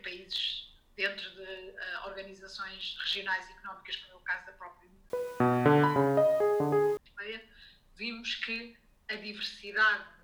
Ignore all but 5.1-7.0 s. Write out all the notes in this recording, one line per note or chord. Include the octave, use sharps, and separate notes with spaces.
B4
B2
D3
B5
C#3
D#5
G#4
D3
G#4